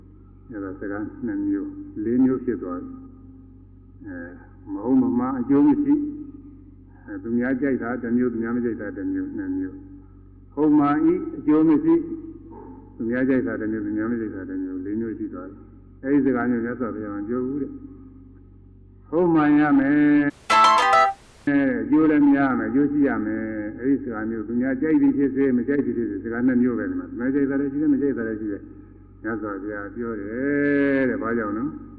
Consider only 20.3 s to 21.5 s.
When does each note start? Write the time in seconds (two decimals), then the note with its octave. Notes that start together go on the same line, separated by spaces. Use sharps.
20.50 A3 E4 A4 C6
20.64 C6
20.78 B3 E4 G4 C6
20.93 E5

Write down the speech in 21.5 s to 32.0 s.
အကျိုးလည်းမရမယ်အကျိုးရှိရမယ်အဲဒီစကားမျိုးသူများကြိုက်သည်ဖြစ်စေမကြိုက်သည်ဖြစ်စေစကားနှစ်မျိုးပဲဒီမှာမကြိုက်တာလည်းရှိတယ်မကြိုက်တာလည်းရှိတယ်ညစွာဘုရားပြောတယ်တဲ့ဘာကြောင့်နော်